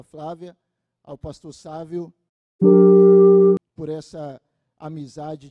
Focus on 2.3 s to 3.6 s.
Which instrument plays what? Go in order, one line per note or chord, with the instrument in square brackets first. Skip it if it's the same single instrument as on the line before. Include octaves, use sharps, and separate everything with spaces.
[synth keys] F#3 D4 A#4 [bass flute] G4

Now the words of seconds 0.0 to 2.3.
Flávia, ao pastor Sávio